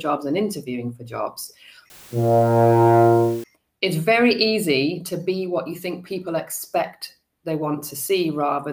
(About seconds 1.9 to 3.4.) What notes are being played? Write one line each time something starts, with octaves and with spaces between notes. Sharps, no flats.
A#2